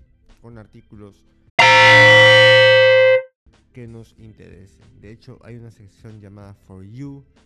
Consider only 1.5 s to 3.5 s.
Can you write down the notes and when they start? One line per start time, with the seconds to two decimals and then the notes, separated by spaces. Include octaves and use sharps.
1.60 C5 A#5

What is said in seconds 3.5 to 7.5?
que nos interesen. De hecho, hay una sección llamada For You,